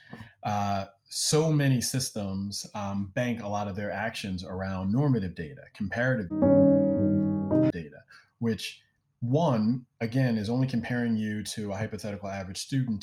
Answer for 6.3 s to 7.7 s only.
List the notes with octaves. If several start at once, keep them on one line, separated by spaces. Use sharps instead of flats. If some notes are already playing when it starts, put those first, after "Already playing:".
Already playing: G2 D#3 D#4
G2 D#3 C#4
G2 D#3
C3 D#3 D#4